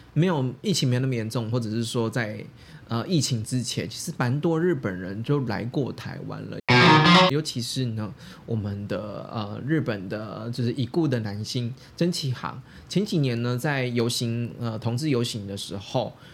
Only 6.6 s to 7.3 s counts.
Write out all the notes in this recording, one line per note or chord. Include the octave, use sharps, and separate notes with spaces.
B2
F3
D#3
F3
F#3